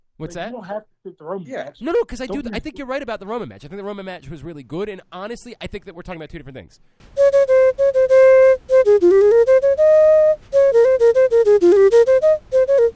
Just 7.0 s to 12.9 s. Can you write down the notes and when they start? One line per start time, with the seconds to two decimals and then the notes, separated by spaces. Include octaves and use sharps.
7.18 C#5
7.33 C#5
7.48 C5
7.79 C#5
7.94 C5
8.09 C5
8.70 C5
8.86 G#4
9.01 F4
9.11 G4
9.21 G#4
9.32 A#4
9.47 C5
9.62 C#5
9.78 D#5
10.53 C#5
10.73 A#4
10.85 C5
11.00 A#4
11.15 C5
11.31 A#4
11.45 G#4
11.61 F4
11.72 G#4
11.77 G4
11.91 A#4
12.07 C5
12.22 D#5
12.53 C5
12.68 C#5
12.79 A#4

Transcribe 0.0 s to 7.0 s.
what's Like, that? You don't have to pick the Roman Yeah. match. No, no, because I do. Don't I think you're right about the Roman match. I think the Roman match was really good, and honestly, I think that we're talking about two different things.